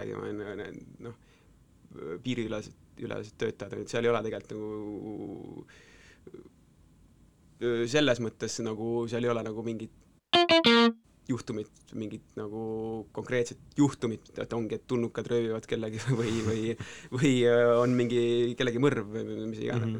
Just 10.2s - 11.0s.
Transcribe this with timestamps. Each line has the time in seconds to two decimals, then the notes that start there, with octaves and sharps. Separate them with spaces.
10.35 F4
10.51 E4
10.66 A#3